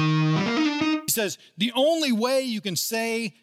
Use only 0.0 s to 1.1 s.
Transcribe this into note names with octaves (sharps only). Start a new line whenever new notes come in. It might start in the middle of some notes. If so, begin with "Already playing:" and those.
Already playing: D#3
G3
A#3
D#4
D4
D#4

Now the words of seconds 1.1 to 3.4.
says, The only way you can say